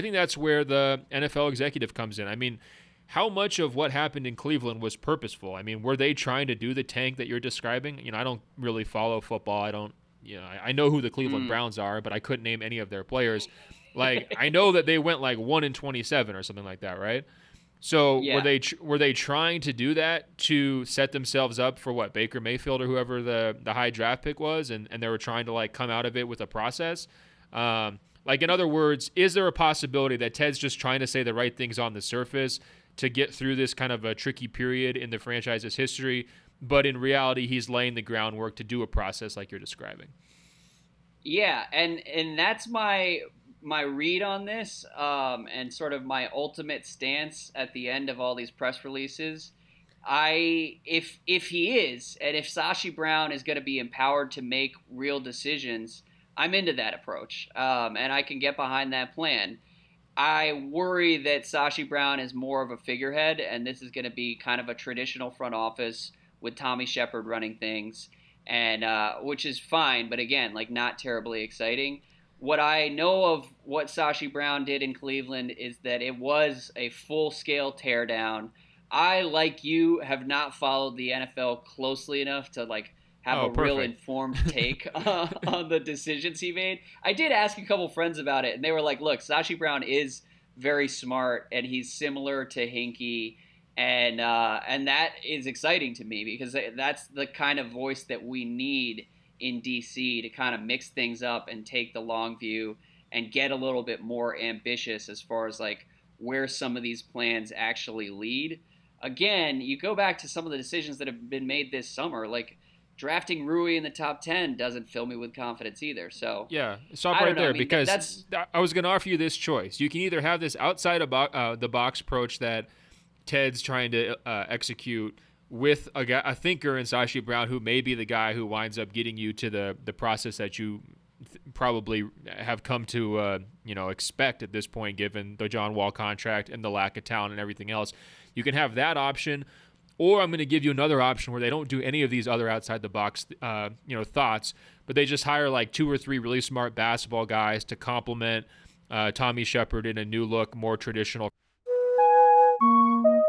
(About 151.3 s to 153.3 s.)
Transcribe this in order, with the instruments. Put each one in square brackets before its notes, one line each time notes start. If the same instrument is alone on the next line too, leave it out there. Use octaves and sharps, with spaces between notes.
[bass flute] B4
[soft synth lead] G#5
[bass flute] A#3 [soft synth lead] C#6
[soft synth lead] D#5